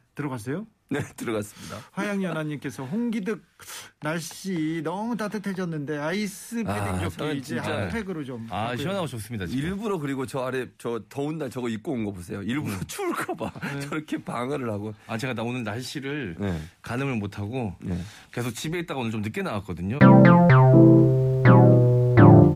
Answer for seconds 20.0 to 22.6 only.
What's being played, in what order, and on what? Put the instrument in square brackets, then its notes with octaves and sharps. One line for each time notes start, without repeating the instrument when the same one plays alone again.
[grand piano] C3 E3 A3 [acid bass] G3
[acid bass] F3
C3
[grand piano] E3 A3 E4
[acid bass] B2 [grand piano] E3 G3 C4 E4
[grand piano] F2 D3 G3 D4 F4 [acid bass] A2